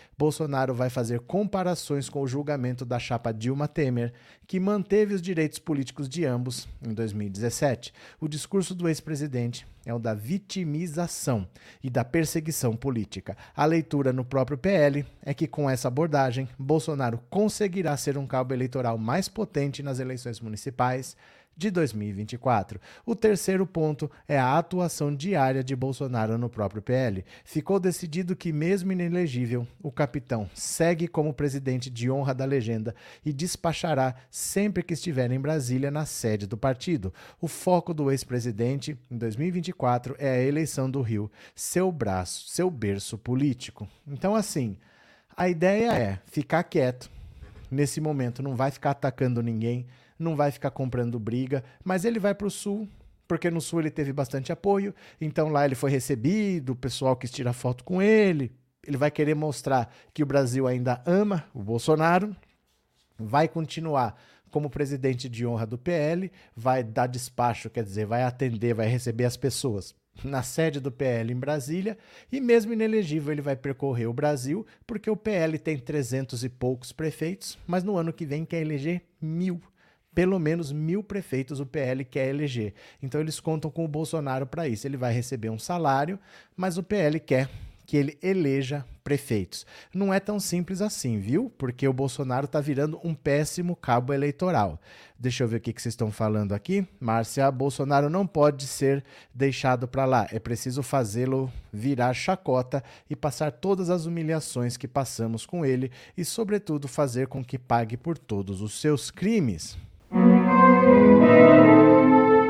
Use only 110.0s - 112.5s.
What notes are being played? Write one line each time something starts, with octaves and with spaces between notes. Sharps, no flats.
F#3 A#3 B3
B3 C5
E2 G#3 B4
A#2 D#3 C4 D#4 B4 E5
C4 A4
A4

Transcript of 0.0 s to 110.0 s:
Bolsonaro vai fazer comparações com o julgamento da chapa Dilma Temer, que manteve os direitos políticos de ambos em 2017. O discurso do ex-presidente é o da vitimização e da perseguição política. A leitura no próprio PL é que, com essa abordagem, Bolsonaro conseguirá ser um cabo eleitoral mais potente nas eleições municipais de 2024. O terceiro ponto é a atuação diária de Bolsonaro no próprio PL. Ficou decidido que, mesmo inelegível, o capitão segue como presidente de honra da legenda e despachará sempre que estiver em Brasília, na sede do partido. O foco do ex-presidente em 2024 é a eleição do Rio, seu braço, seu berço político. Então, assim, a ideia é ficar quieto. Nesse momento, não vai ficar atacando ninguém não vai ficar comprando briga, mas ele vai para o sul, porque no sul ele teve bastante apoio, então lá ele foi recebido, o pessoal quis tirar foto com ele, ele vai querer mostrar que o Brasil ainda ama o Bolsonaro, vai continuar como presidente de honra do PL, vai dar despacho, quer dizer, vai atender, vai receber as pessoas na sede do PL em Brasília e mesmo inelegível ele vai percorrer o Brasil porque o PL tem 300 e poucos prefeitos, mas no ano que vem quer eleger mil pelo menos mil prefeitos o PL quer eleger. Então eles contam com o Bolsonaro para isso. Ele vai receber um salário, mas o PL quer que ele eleja prefeitos. Não é tão simples assim, viu? Porque o Bolsonaro está virando um péssimo cabo eleitoral. Deixa eu ver o que, que vocês estão falando aqui. Márcia, Bolsonaro não pode ser deixado para lá. É preciso fazê-lo virar chacota e passar todas as humilhações que passamos com ele e, sobretudo, fazer com que pague por todos os seus crimes.